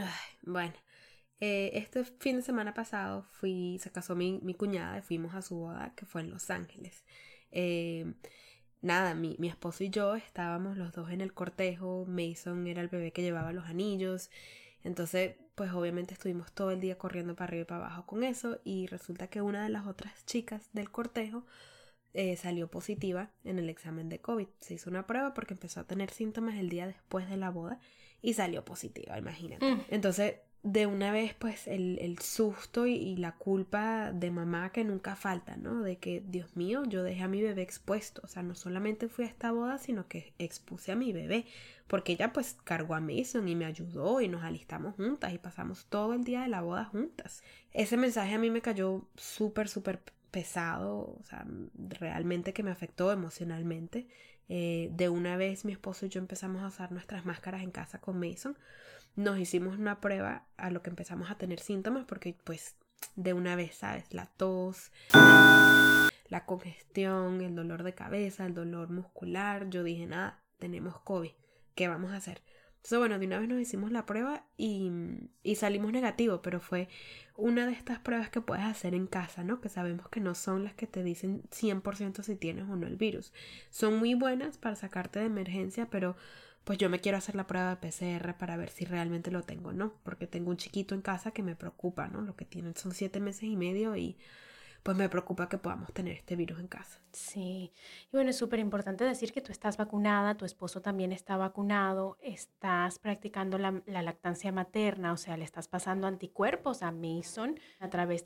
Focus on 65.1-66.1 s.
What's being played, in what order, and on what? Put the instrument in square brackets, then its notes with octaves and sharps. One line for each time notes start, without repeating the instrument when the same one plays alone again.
[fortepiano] C3 D#3 G#3 C4 E4 [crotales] F#6